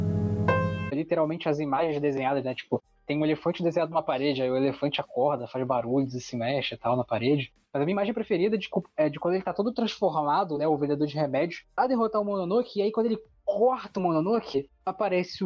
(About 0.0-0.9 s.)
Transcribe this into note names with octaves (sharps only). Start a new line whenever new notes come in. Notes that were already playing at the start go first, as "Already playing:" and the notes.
Already playing: A1 G2 E3 G#3
C5